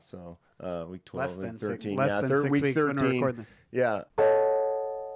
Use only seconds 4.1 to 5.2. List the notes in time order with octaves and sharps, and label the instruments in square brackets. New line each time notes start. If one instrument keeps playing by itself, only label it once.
[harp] A4 C#5 D#5 F#5 A5